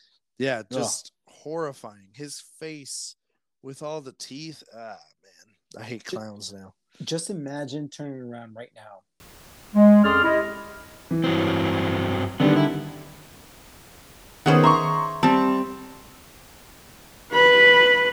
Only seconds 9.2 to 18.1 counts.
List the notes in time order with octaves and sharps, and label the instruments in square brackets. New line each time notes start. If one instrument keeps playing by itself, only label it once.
[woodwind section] G#3
F2 C#4 G#4 D5 C6 F6
C3 E4 D#5
[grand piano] E3
[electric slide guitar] G2 F#3 C4
[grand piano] D3 D#3 G3 [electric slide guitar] B3 D4
[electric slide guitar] E4
[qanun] D#3 G#4 C5 [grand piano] B3 C#4 F#5
[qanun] E5 [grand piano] A#5 C6 C#6
[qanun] G3 C4 [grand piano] A5
[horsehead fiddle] B4 B5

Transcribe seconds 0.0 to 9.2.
Yeah, just horrifying. His face with all the teeth. Ah, man. I hate clowns now. Just imagine turning around right now,